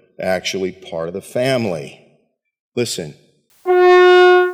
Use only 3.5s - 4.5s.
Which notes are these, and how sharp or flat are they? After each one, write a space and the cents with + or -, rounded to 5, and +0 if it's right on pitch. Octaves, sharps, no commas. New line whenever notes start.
F#4 -40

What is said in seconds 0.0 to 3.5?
actually part of the family. Listen,